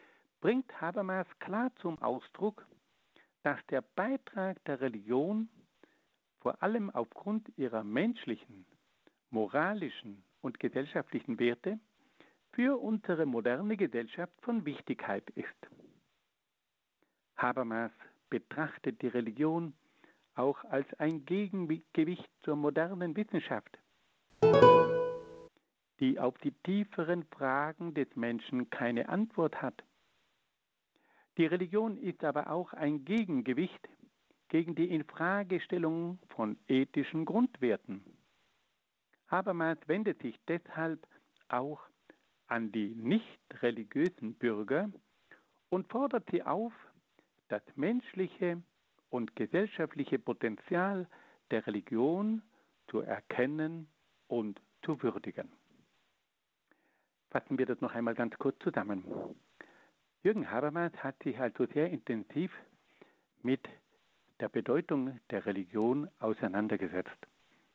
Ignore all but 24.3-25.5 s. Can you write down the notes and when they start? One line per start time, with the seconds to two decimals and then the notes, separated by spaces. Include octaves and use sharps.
24.42 E3 A4
24.53 C#5
24.62 B4